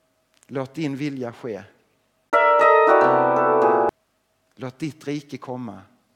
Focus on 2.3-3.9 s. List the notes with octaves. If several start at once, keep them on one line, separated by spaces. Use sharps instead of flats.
A#4 D5 E5
A4 D#5 A#5
E4 F#4 G4 D5
C3 B3
A4
A#2 G#4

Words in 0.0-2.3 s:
låt din vilja ske.